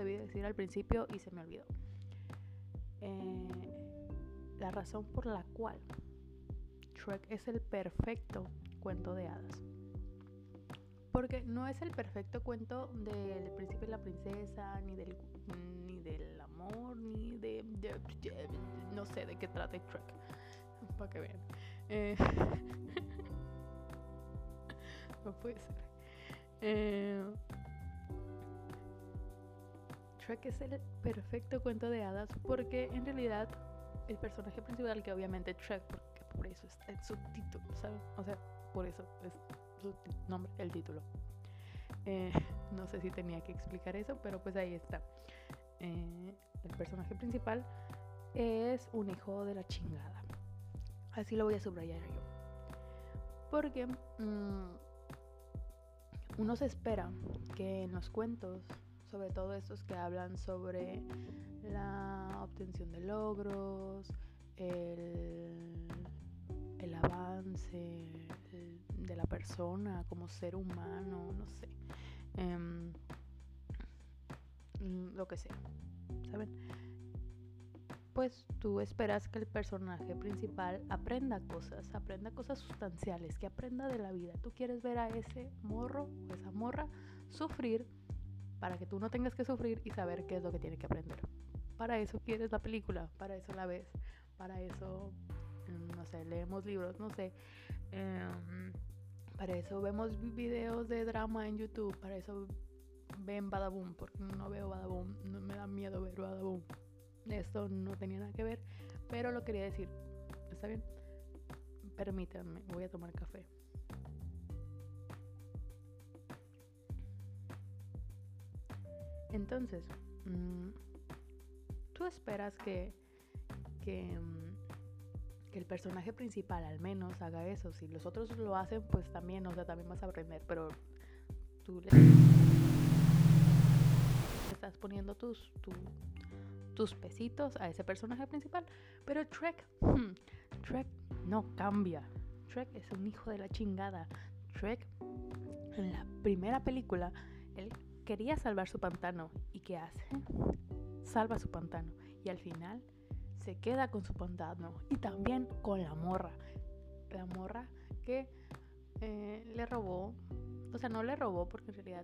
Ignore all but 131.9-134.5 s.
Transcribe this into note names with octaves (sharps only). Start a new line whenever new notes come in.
B2 D3 E3